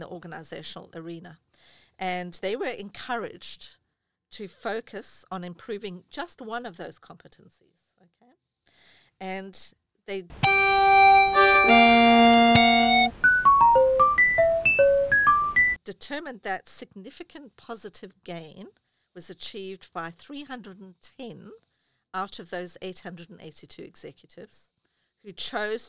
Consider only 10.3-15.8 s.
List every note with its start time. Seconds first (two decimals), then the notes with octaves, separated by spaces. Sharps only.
10.44 G4 G5
11.34 G4 D5
11.66 A#3 F5
12.56 F#5
13.24 F#6
13.45 C#6
13.61 A#5
13.75 C5
14.00 D6
14.18 B6
14.38 E5
14.65 E7
14.79 C#5
15.12 G#6
15.27 D6
15.56 B6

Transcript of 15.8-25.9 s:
determined that significant positive gain was achieved by 310 out of those 882 executives who chose